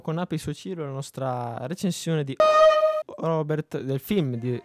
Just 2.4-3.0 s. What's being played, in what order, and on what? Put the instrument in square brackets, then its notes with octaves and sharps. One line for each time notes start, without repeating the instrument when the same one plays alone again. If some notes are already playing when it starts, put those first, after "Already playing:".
Already playing: [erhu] D#5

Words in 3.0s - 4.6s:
Robert, del film di,